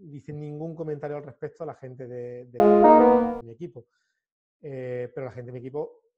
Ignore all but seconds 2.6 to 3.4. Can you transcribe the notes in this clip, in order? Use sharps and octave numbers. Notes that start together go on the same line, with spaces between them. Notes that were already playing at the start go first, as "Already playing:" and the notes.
Already playing: G#3 F4
A#3 D#4
B3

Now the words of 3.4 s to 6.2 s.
mi equipo. pero la gente de mi equipo,